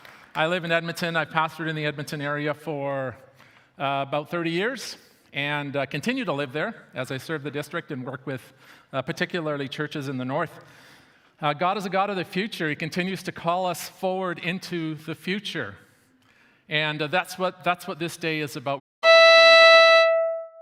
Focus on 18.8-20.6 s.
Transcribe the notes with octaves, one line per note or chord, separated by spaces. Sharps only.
E5